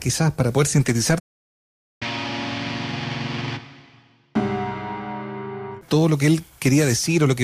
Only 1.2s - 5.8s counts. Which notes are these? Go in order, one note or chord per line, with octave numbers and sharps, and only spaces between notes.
A#2 C#3
C2 G#2 G3